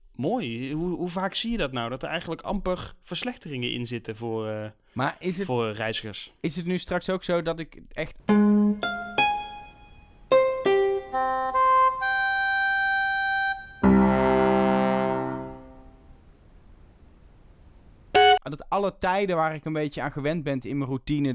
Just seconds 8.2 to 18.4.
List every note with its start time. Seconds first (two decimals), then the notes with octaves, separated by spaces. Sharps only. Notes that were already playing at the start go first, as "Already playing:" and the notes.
8.29 G#3
8.83 F5
9.18 G#5
10.32 C5
10.66 G4
11.13 C4
11.54 C5
12.02 G5
13.83 C2 C3
18.15 G#4 F#5